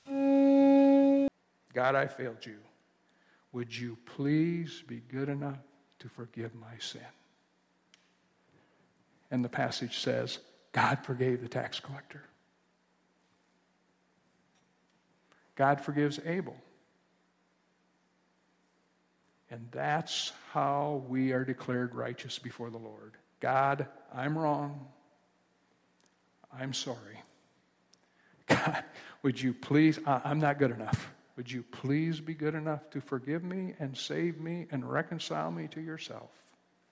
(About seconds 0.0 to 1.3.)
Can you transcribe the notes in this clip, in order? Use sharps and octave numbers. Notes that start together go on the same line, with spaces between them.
C#4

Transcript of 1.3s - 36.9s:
God, I failed you. Would you please be good enough to forgive my sin? And the passage says, God forgave the tax collector. God forgives Abel. And that's how we are declared righteous before the Lord. God, I'm wrong. I'm sorry. God, would you please, I'm not good enough. Would you please be good enough to forgive me and save me and reconcile me to yourself?